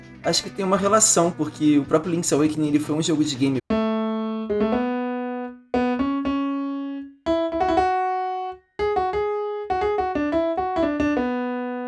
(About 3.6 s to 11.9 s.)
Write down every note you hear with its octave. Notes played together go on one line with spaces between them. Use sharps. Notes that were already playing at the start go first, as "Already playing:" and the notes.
A3
G#3
A3
B3
B3
C#4
C#4
E4
E4
F#4
E4
F#4
G#4
F#4
G#4
F#4
G#4
F#4
D4
E4
F#4
E4
D4
D4
B3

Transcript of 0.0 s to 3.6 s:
Acho que tem uma relação, porque o próprio Link's Awakening ele foi um jogo de Game